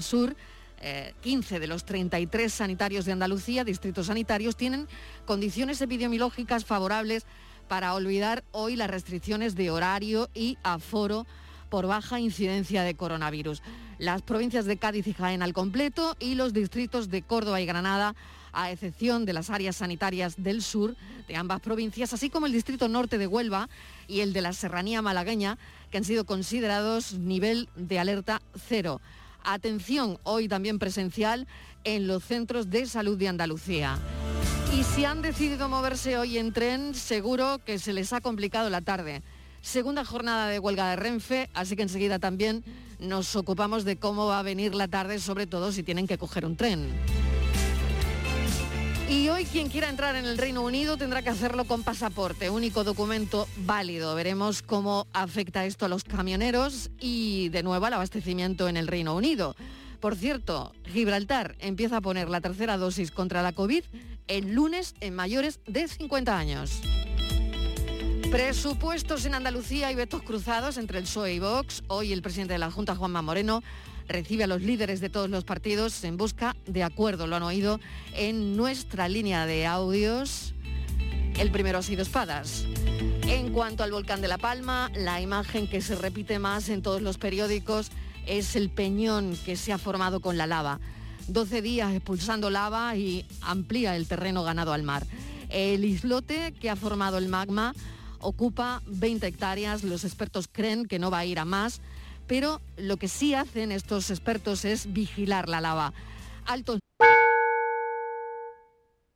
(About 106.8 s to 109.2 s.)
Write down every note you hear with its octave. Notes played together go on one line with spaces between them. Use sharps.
A#4 A5 F#6 G#6 C#7